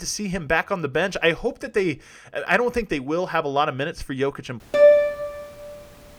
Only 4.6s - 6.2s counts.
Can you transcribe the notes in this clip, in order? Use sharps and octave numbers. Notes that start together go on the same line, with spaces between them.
D5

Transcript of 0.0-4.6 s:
to see him back on the bench. I hope that they, I don't think they will have a lot of minutes for Jokic and